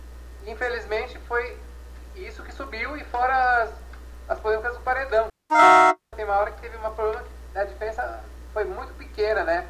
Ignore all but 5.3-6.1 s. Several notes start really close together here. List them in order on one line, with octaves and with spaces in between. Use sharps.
D#4 F5 E5 F#4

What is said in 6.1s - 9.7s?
Tem uma hora que teve uma problema, a diferença foi muito pequena, né?